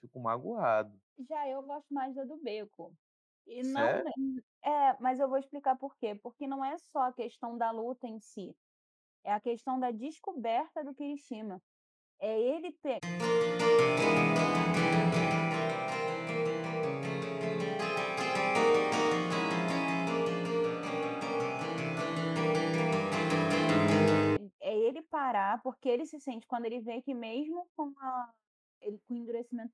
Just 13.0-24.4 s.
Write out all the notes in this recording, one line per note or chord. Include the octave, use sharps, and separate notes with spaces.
F3
A#3 D4 F4 A#4
F3
A#3 D4 F4 A#4
C3
E3 G#3 B3
C3
E3 G#3 B3
F2
C3 E3 G3
F2
C3 E3 G3
G3
C4 F4 A#4
G3
C4 F4 A#4
E3
G3 A#3
E3
G3 A#3
C#3
F3 A3
C#3
F3 A3
G3
C4 F4 G#4
G3
C4 F4 G#4
G3
A#3 D#4 F#4 A#4
G3
A#3 D#4 F#4 A#4
F3
G#3 C#4 E4
F3
G#3 C#4 E4
F3
A#3 D4
F3
A#3 D4
B2
G3 A#3 C#4
B2
G3 A#3 C#4
C3
E3 A3 D4
C3
E3 A3 D4
E3
G3 A#3
E3
G3 A#3
G2
E3 A3 C4 F4
G2
E3 A3 C4 F4
G#2
D#3 G#3
G#2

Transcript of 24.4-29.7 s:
é ele parar, porque ele se sente, quando ele vê que mesmo com, a, ele, com o endurecimento